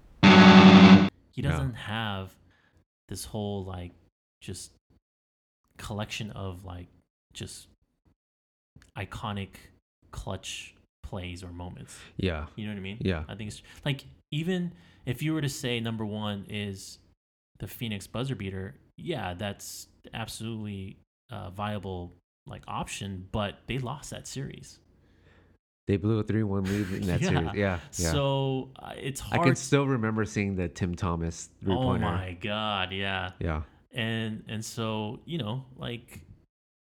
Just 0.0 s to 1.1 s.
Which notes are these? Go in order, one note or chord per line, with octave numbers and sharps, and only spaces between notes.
G2 F#3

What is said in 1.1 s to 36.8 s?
He doesn't have this whole like just collection of like just iconic clutch plays or moments. Yeah. You know what I mean? Yeah. I think it's like even if you were to say number one is the Phoenix buzzer beater, yeah, that's absolutely a viable like option, but they lost that series. They blew a three-one lead in that Yeah. series. Yeah. Yeah. So uh, it's hard. I can still remember seeing the Tim Thomas three oh my god, yeah. Yeah. and and so you know like